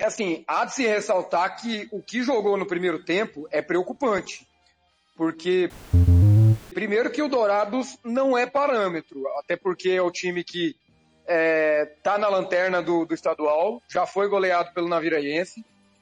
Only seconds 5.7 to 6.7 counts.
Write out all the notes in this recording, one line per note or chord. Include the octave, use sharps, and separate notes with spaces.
F2
F2
G#2
A2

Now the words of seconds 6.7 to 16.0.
primeiro que o Dourados não é parâmetro, até porque é o time que é, tá na lanterna do, do estadual, já foi goleado pelo Naviraense,